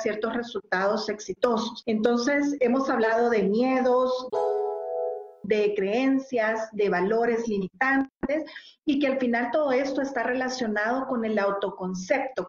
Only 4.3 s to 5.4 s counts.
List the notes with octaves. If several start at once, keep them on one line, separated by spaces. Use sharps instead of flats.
G#4 A4 B4 E5 F#5 G#5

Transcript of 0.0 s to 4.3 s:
ciertos resultados exitosos. Entonces, hemos hablado de miedos,